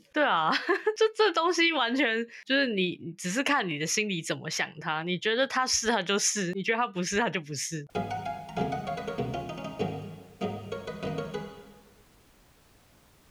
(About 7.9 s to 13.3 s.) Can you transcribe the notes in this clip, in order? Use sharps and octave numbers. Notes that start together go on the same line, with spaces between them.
G#2 F#3 B3 F5 G#5
F#5 A#5
F5 G#5
A#5
F2 C#3 F#3 A#3 F5 G#5
D#5 F#5
C#5 F5
B4 D#5
A#4 C#5
C#2 B2 A#3
C#4 F4
D#4
C#4
D#4
G#2 D#3 F#3 A#3 C#4
G#2 F#3 A#3 D#4
A#4 C#5
B4 D#5
F#2 D#3 A#3 B4 D#5
A#4 C#5
G#4 B4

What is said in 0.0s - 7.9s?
对啊，这这东西完全就是你只是看你的心里怎么想它，你觉得它是它就是，你觉得它不是它就不是。